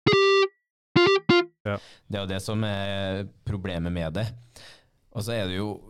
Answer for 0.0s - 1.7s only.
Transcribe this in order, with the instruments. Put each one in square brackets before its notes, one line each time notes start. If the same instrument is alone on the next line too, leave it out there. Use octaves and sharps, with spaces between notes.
[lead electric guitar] G#4
G4
F4
G4
F4